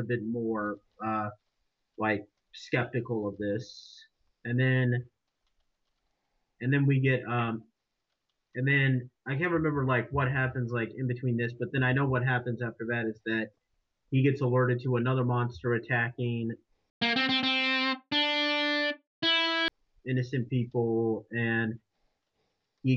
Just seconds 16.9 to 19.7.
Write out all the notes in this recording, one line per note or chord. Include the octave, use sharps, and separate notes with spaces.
A#3
C4
C4
C4
D4
E4